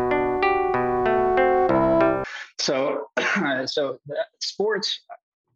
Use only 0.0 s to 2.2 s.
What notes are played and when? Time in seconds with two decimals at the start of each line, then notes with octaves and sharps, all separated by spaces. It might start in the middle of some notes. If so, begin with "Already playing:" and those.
Already playing: B2 F#4
0.11 D4
0.43 G4
0.74 B2
1.06 A3
1.37 C4
1.69 C2 E4
2.01 G3